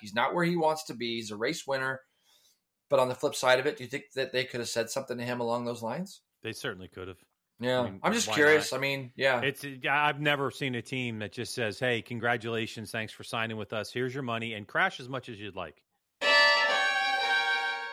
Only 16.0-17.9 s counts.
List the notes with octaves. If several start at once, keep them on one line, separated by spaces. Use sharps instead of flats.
D5 E5 A5 A#5
C#5 G5
A#4 C#5